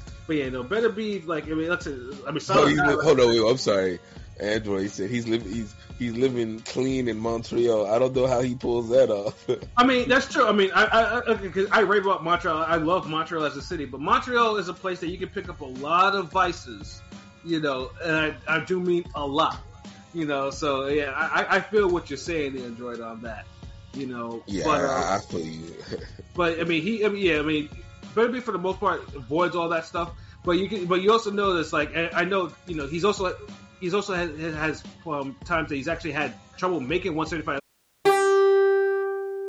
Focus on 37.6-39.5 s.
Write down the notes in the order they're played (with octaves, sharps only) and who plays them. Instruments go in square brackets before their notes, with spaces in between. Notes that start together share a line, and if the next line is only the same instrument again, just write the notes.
[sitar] G4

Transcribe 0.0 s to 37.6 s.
but yeah, no, better be like. I mean, that's a, I mean, Oh, solid he's guy, li- like- hold on, wait, I'm sorry. Android said he's living he's he's living clean in Montreal. I don't know how he pulls that off. I mean, that's true. I mean, I I, I, I rave about Montreal. I love Montreal as a city, but Montreal is a place that you can pick up a lot of vices, you know, and I, I do mean a lot, you know. So yeah, I, I feel what you're saying, Android, on that, you know. yeah, but, uh, I, I feel you. but I mean, he, I mean, yeah, I mean, be for the most part avoids all that stuff. But you can, but you also know this, like, I I know, you know, he's also, he's also has, has um, times that he's actually had trouble making 175.